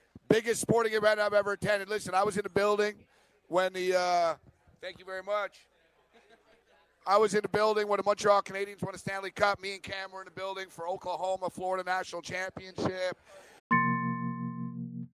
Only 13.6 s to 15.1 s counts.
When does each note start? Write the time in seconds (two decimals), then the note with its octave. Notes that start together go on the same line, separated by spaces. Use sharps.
13.71 C3 F3 A#3 C6 A6 C#7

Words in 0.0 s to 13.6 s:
Biggest sporting event I've ever attended. Listen, I was in the building when the. Uh, thank you very much. I was in the building when the Montreal Canadiens won the Stanley Cup. Me and Cam were in the building for Oklahoma, Florida National Championship.